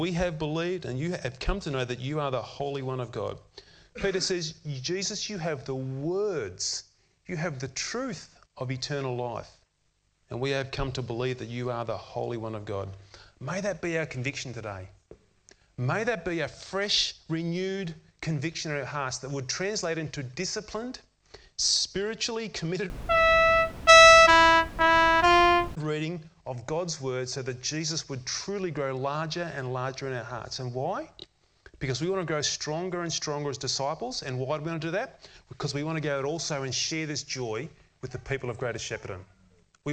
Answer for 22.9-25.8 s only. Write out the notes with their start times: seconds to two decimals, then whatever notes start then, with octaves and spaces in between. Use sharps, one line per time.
23.10 E5
23.88 E5
24.28 E4
24.79 E4
25.22 F4